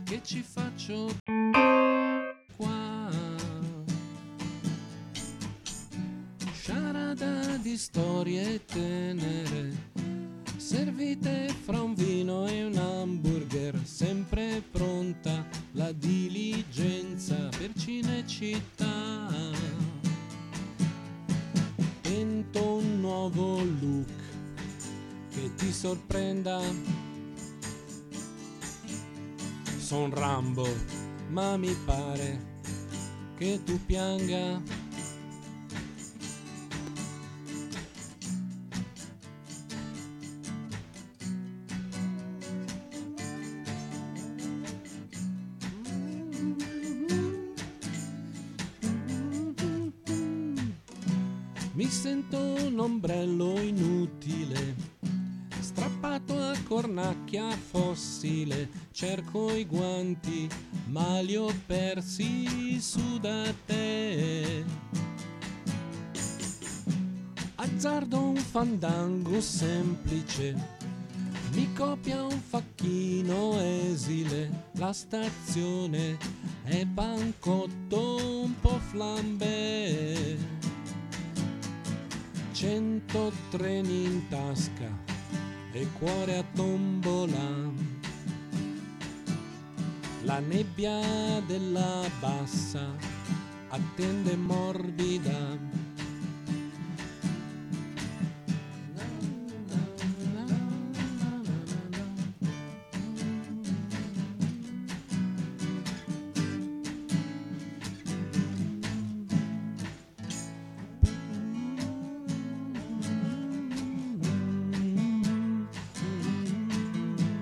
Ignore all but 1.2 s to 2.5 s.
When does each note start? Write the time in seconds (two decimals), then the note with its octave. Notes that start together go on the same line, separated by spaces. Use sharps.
1.28 A3
1.54 C4 C5 C#5 D#5 A5 D7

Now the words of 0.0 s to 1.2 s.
che ci faccio